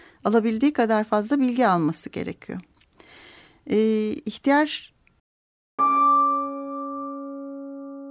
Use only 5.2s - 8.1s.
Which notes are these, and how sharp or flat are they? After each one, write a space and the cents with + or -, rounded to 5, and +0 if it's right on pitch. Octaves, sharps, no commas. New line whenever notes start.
C#4 +0 D6 +0